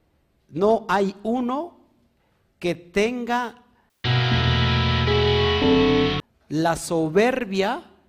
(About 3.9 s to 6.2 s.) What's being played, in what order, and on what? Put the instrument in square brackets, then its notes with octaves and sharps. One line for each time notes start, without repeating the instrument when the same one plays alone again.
[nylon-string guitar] B2 [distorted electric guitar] A#3 E4
[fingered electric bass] E2 C3 A3
[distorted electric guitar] E4 F#4 [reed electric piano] G#4
[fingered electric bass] F#1 D3 F#3 [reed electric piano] C4 D4 A4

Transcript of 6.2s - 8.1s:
la soberbia